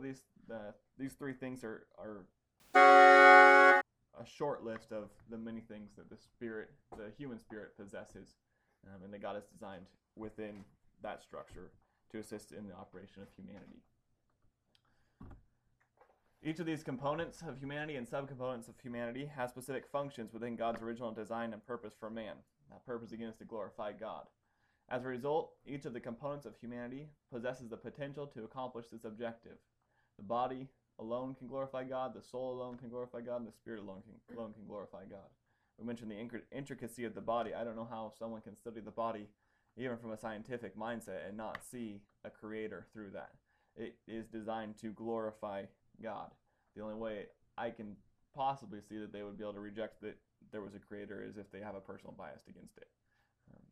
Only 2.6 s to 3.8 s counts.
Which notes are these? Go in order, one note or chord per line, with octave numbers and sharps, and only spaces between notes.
C#4 F#4 G#4 F#5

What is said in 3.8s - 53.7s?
a short list of the many things that the spirit, the human spirit, possesses, um, and that God has designed within that structure to assist in the operation of humanity. Each of these components of humanity and subcomponents of humanity has specific functions within God's original design and purpose for man. That purpose again is to glorify God. As a result, each of the components of humanity possesses the potential to accomplish this objective. The body alone can glorify God, the soul alone can glorify God, and the spirit alone can, alone can glorify God. We mentioned the intricacy of the body. I don't know how someone can study the body, even from a scientific mindset, and not see a creator through that. It is designed to glorify God. The only way I can possibly see that they would be able to reject that there was a creator is if they have a personal bias against it um,